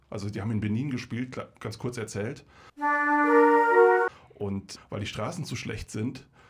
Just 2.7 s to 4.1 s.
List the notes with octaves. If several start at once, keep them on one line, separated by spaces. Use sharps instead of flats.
D4
A#4
F#4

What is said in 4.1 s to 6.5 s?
Und weil die Straßen zu schlecht sind,